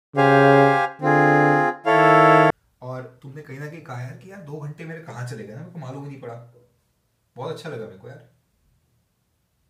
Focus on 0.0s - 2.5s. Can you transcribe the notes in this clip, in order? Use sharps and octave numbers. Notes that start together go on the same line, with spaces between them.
C#3 G4 C5 F5 G#5
D3 C4 F4 G#4
D#3 E4 A4 C#5 F5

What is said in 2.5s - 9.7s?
और तुमने कहीं ना कहीं कहा यार कि यार दो घंटे मेरे कहाँ चले गए ना मेरे को मालूम ही नहीं पड़ा। बहुत अच्छा लगा मेरे को यार।